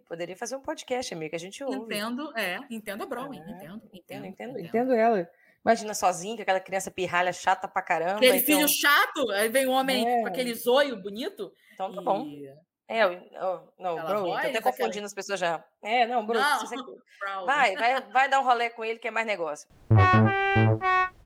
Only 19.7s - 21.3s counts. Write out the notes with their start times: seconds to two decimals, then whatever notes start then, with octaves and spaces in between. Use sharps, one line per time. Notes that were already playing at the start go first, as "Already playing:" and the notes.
19.90 A2
19.97 G2 F#4
20.13 A2
20.26 G4
20.55 A2
20.83 F#4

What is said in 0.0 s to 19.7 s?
Poderia fazer um podcast, amiga, que a gente ouve. Entendo, é. Entendo a Bron, é, entendo, entendo, entendo, entendo, entendo ela. Imagina sozinho, com aquela criança pirralha chata pra caramba. Aquele então... filho chato, aí vem um homem é. com aquele zoio bonito. Então tá e... bom. É, oh, não, Aquela Bro, voz, tô até confundindo aquela... as pessoas já. É, não, Bro, não, você... vai, vai, vai dar um rolê com ele que é mais negócio.